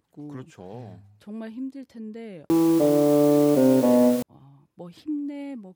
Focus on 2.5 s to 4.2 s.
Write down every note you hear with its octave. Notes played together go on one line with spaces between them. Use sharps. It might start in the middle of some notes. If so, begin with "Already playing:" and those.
Already playing: E3
D3
C3
B2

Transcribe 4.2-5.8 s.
어, 뭐 힘내 뭐